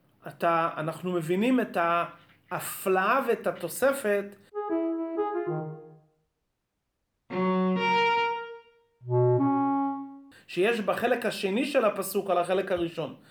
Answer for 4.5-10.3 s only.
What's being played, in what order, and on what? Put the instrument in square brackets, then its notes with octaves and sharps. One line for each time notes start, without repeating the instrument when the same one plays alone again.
[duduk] G#4
E4
E4
G#4
F4
D#3
[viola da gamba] F#3
A#4
[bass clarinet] B2
C#4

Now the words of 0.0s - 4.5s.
אתה, אנחנו מבינים את ההפלאה ואת התוספת